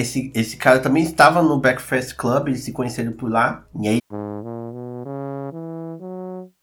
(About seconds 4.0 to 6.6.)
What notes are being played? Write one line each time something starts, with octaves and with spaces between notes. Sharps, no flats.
G#2
A#2
B2
C#3
E3
F#3